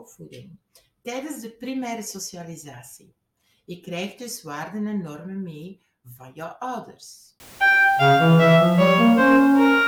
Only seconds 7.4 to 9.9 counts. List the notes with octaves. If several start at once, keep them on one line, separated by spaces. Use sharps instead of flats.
G5
C#3 F5
E3
E3 E5
F3
G3 C#5
A#3
C#4 C5
A#4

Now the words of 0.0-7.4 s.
opvoeding, tijdens de primaire socialisatie. Je krijgt dus waarden en normen mee van jouw ouders.